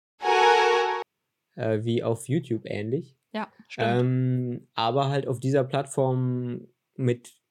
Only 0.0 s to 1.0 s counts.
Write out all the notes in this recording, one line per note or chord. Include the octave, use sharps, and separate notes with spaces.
F#4 A4 A#4 F#5 G#5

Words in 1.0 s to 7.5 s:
äh, wie auf YouTube ähnlich. Ja, stimmt. Ähm, aber halt auf dieser Plattform mit